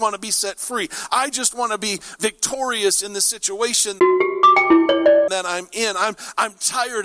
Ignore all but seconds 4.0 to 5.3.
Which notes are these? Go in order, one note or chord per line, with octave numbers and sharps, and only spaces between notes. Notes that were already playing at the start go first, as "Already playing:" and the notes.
F#4
G4
D6
G5
E4
C#5
D5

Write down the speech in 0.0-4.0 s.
want to be set free. I just want to be victorious in the situation